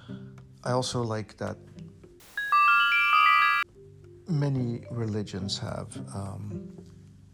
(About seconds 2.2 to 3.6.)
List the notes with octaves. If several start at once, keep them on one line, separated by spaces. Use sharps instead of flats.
G#6
D6
F6
F#7
D7
D#6
B6
G#6